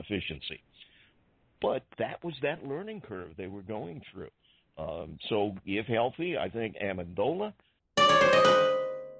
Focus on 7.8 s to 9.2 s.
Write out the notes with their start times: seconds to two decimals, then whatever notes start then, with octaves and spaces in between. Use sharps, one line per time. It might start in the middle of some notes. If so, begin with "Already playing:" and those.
7.97 D5
8.09 C#5
8.21 C5
8.33 D#5
8.45 B4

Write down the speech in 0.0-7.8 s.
efficiency. But that was that learning curve they were going through. Um, so, if healthy, I think Amendola.